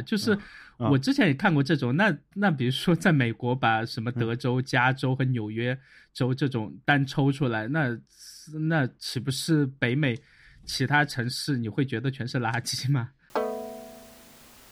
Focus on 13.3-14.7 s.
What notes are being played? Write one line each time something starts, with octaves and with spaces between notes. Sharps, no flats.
A3 B3 D#5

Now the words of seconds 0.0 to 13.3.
就是我之前也看过这种。那那比如说，在美国把什么德州、加州和纽约州这种单抽出来，那那岂不是北美其他城市你会觉得全是垃圾吗？